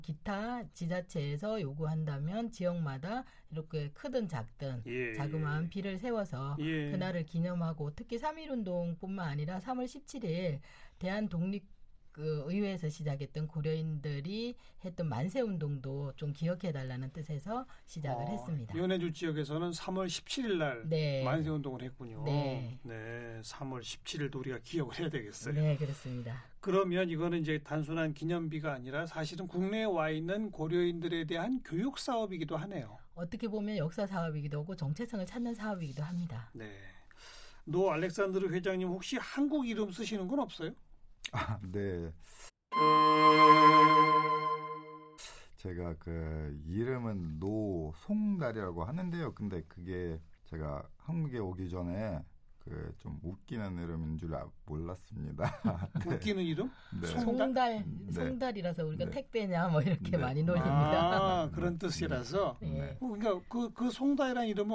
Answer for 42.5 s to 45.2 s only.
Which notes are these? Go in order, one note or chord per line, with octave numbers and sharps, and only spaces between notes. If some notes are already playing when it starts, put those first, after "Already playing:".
D#3 C6